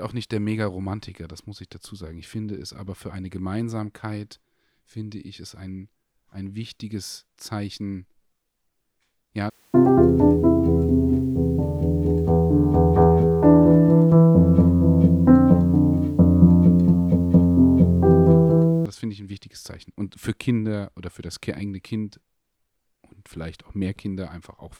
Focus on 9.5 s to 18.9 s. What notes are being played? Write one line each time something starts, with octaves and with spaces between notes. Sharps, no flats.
C3 F4
G4
E2 F4
E2 D4
C3 E4
E2
C3
C3
E2
D3 D4
E2
E2
E2
D3
E2
E2
E2
E3 D4
E3
E3
E3
F2
F2
E3
F2
D3 C4
F2
D3
D3
F2 D4
F3
F2
F3
F2
F2
C3
F2
E3 G4
E3
E3